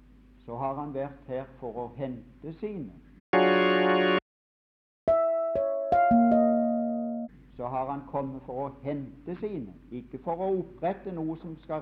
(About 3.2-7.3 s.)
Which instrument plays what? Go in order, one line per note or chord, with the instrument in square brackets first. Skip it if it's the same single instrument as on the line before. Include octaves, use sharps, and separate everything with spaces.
[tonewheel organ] F#3 D4 F4 F#4 G#4 C#5
[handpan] E5
C#5
F5
A#3
D#5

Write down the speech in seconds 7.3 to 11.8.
så har han kommet for å hente sine, ikke for å opprette noe som skal